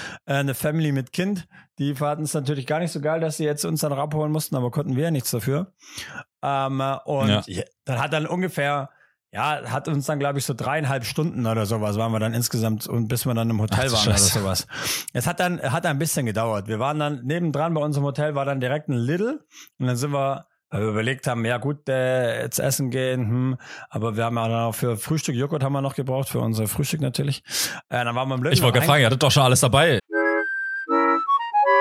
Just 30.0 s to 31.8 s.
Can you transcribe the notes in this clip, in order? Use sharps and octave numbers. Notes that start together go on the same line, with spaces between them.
E4 G#4 C#5 G6
G#6
G6
C#4 E4 A#4 E6
E6
C#6
A#5
G#5
G4 C#5 B5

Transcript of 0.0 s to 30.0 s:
Äh, eine Family mit Kind. Die fanden es natürlich gar nicht so geil, dass sie jetzt uns dann abholen mussten, aber konnten wir ja nichts dafür. Ähm, und ja. dann hat dann ungefähr, ja, hat uns dann, glaube ich, so dreieinhalb Stunden oder sowas waren wir dann insgesamt und bis wir dann im Hotel Ach, waren Scheiße. oder sowas. Es hat dann, hat ein bisschen gedauert. Wir waren dann nebendran bei unserem Hotel war dann direkt ein Lidl und dann sind wir weil wir überlegt haben, ja gut, äh, jetzt essen gehen, hm, aber wir haben ja auch für Frühstück Joghurt haben wir noch gebraucht, für unser Frühstück natürlich. Äh, dann waren wir im Ich wollte gerade fragen, ihr hattet doch schon alles dabei.